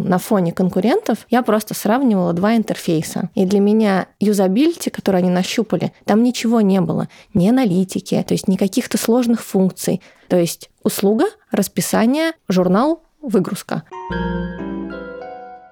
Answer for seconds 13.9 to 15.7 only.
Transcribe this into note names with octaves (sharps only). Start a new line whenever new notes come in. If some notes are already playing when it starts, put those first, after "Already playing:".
F#4 A#5 C6
A#1 F3 G3 A#4 G6 G#6
G3 C#4 E4 G4
B4 C5 E5 F6
F#5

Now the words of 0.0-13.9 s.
На фоне конкурентов я просто сравнивала два интерфейса. И для меня юзабилити, который они нащупали, там ничего не было. Ни аналитики, то есть ни каких-то сложных функций. То есть услуга, расписание, журнал, выгрузка.